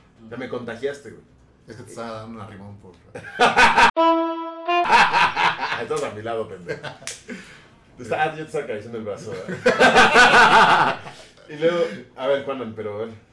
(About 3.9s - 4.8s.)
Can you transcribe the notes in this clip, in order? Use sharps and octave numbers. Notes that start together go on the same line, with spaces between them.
E4
F4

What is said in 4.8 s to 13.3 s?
Estás a mi lado, pendejo. Está, ah, yo te estaba acariciando el brazo. ¿eh? y luego, a ver, Juanan, pero a ver.